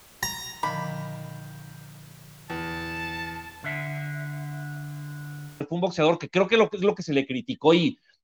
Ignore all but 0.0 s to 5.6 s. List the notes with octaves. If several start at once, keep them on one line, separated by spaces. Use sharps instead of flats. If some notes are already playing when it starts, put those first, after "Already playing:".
A#5
A#2 D3 D#3 F3 B5
E2 A5
D3 E5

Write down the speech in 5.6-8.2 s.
Fue un boxeador que creo que lo, es lo que se le criticó y